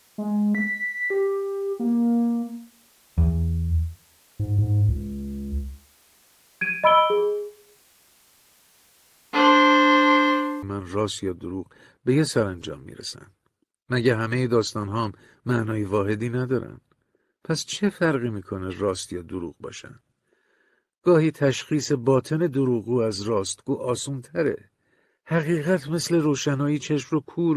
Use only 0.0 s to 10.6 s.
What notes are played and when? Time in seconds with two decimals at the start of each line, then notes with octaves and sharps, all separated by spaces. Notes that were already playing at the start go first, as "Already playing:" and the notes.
0.18 G#3
0.55 B6
1.10 G4
1.80 A#3
3.18 E2
4.39 G#2
4.58 G#2
4.88 C#2
6.61 G#6 D7 D#7
6.84 D#5 B5 E6 D7 G7
7.10 G#4
9.33 D4 C5